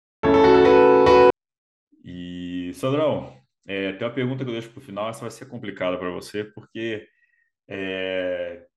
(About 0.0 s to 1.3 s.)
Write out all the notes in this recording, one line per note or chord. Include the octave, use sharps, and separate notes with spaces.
C#3 A3 C#4 E4 A4 C#5
A4
F#4
A4
F#4 B4
F#4 B4